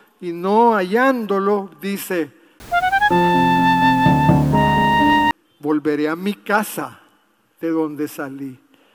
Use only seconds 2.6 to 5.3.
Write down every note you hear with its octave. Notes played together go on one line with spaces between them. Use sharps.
F5
F#5
G5
G#5
F3 A5
C3
C3
C3
D2
D2
G#3 A#5
G#3
D4